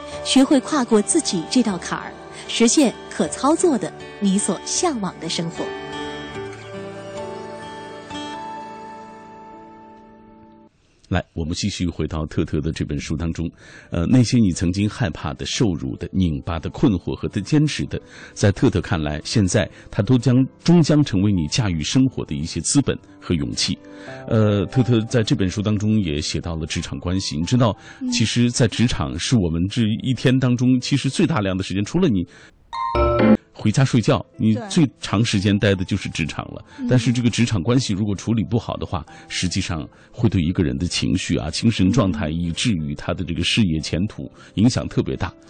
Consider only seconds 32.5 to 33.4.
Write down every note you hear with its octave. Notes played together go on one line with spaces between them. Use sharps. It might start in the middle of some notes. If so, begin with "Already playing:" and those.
A#5 C6
C#2 A#2 F4 D5 E6
G#3 A3 C#4 E4 F#4 C5